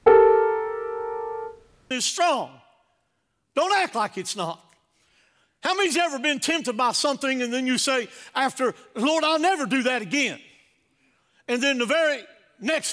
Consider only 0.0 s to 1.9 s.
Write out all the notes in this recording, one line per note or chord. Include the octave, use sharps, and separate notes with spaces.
G4 A4 A#4